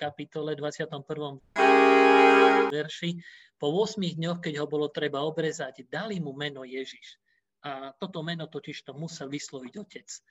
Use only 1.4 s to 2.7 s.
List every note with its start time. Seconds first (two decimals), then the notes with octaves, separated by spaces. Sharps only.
1.57 G#3 C#4 E4 G4 G#4 A#4